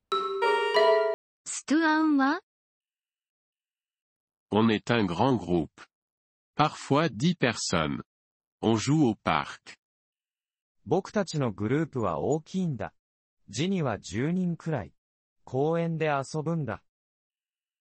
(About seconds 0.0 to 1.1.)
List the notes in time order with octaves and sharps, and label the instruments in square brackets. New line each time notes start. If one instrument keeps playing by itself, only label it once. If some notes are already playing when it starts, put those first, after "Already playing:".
[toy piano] G4 [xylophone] E6
[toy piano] G#4 C#5 A#5 [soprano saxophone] A#4
[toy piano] G#4 A4 [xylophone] E5 B5